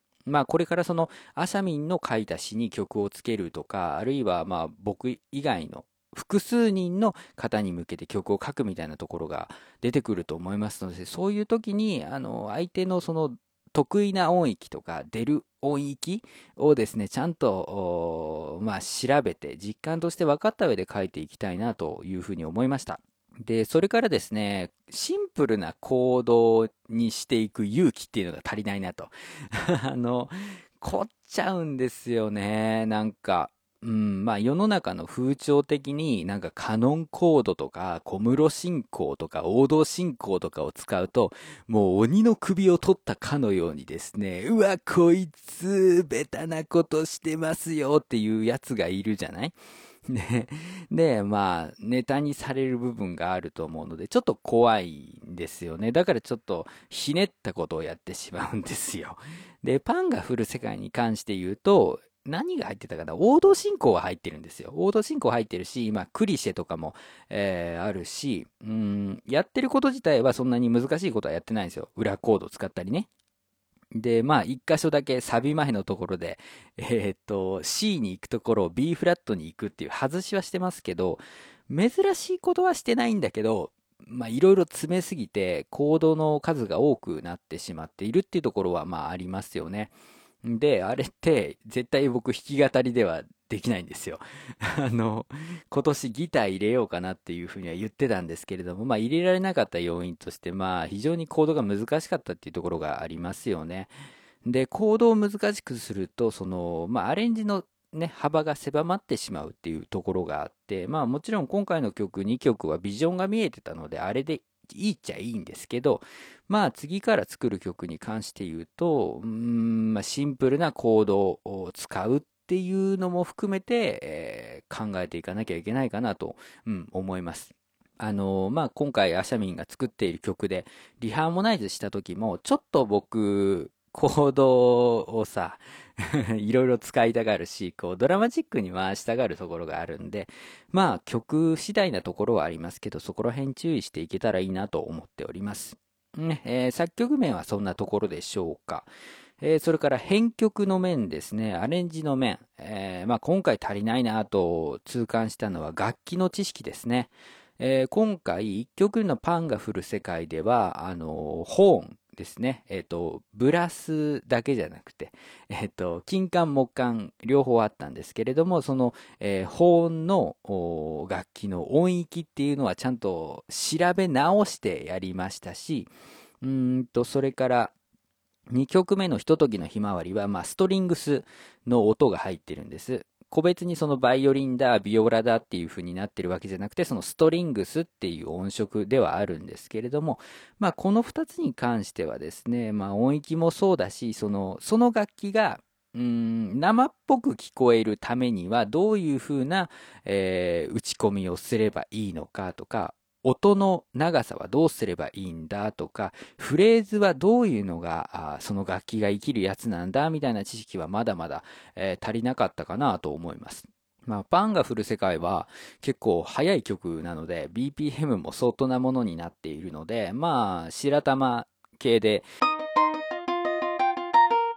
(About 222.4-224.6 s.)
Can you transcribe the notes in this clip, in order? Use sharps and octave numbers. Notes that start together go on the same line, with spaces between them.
D#4 D#6
D#5
D#4 C6
D#5
F4
F4
D#5
F4
F4 G5
F4
F4 A#5
A#4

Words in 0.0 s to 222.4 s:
まあこれからそのアシャミンの書いた詩に曲をつけるとか、あるいはまあ僕以外の複数人の方に向けて曲を書くみたいなところが出てくると思いますので、そういう時に、あの、相手のその得意な音域とか出る音域をですね、ちゃんと、まあ調べて実感として分かった上で書いていきたいなというふうに思いました。で、それからですね、シンプルな行動にしていく勇気っていうのが足りないなと。あの、凝っちゃうんですよね。なんか、うん、まあ世の中の風潮的になんかカノンコードとか小室進行とか王道進行とかを使うと、もう鬼の首を取ったかのようにですね、うわ、こいつ、ベタなことしてますよっていうやつがいるじゃない？で、で、まあ、ネタにされる部分があると思うので、ちょっと怖いんですよね。だからちょっとひねったことをやってしまうんですよ。で、パンが降る世界に関して言うと、何が入ってたかな？王道進行は入ってるんですよ。王道進行入ってるし、今、クリシェとかも、えー、あるし、うん、やってること自体はそんなに難しいことはやってないんですよ。裏コード使ったりね。で、まあ、一箇所だけサビ前のところで、えー、っと、C に行くところを B フラットに行くっていう外しはしてますけど、珍しいことはしてないんだけど、まあ、いろいろ詰めすぎて、コードの数が多くなってしまっているっていうところは、まあ、ありますよね。で、あれって、絶対僕弾き語りではできないんですよ。あの、今年ギター入れようかなっていうふうには言ってたんですけれども、まあ入れられなかった要因として、まあ非常にコードが難しかったっていうところがありますよね。で、コードを難しくすると、その、まあアレンジのね、幅が狭まってしまうっていうところがあって、まあもちろん今回の曲2曲はビジョンが見えてたので、あれで いいっちゃいいんですけど、まあ次から作る曲に関して言うと、うん、まあシンプルなコードを使うっっていうのも含めて、えー、考えていかなきゃいけないかなと、うん、思います。あのまあ、今回アシャミンが作っている曲で、リハーモナイズした時も、ちょっと僕、コードをさ、いろいろ使いたがるし、こう、ドラマチックに回したがるところがあるんで、まあ、曲次第なところはありますけど、そこら辺注意していけたらいいなと思っております。ね、えー、作曲面はそんなところでしょうか。えー、それから編曲の面ですね、アレンジの面。えー、まあ今回足りないなと痛感したのは楽器の知識ですね。えー、今回一曲のパンが降る世界では、あの、ホーンですね。えっ、ー、と、ブラスだけじゃなくて、えっ、ー、と、金管木管両方あったんですけれども、その、えー、保音の楽器の音域っていうのはちゃんと調べ直してやりましたし、うんと、それから、2曲目のひとときのひまわりは、まあ、ストリングス の音が入ってるんです。個別にそのバイオリンだ、ビオラだっていう風になってるわけじゃなくて、そのストリングスっていう音色ではあるんですけれども、まあこの二つに関してはですね、まあ音域もそうだし、その、その楽器が、うん、生っぽく聞こえるためにはどういう風な、えー、打ち込みをすればいいのかとか、音の長さはどうすればいいんだとか、フレーズはどういうのが、その楽器が生きるやつなんだみたいな知識はまだまだ、えー、足りなかったかなと思います。まあ、パンが振る世界は 結構速い曲なので、BPM も相当なものになっているので、まあ、白玉系で